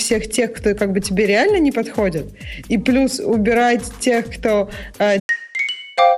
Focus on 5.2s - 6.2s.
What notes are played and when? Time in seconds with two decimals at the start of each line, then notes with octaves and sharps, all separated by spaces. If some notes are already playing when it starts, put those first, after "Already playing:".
5.29 A#6
5.55 C7 C#7
5.69 F#7
5.98 C5 F5 G5 D6